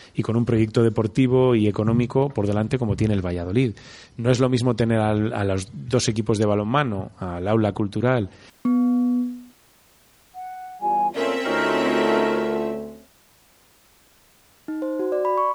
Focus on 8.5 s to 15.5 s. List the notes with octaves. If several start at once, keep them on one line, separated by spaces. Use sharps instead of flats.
B3
F#5
E2 G3 F4 G#5
A#2 A3 C4 C#4 A#4 D5 E5
D2 A3 D#4 F4 F#4 A#4
D#4
C5
F#4
D5
B5
C#6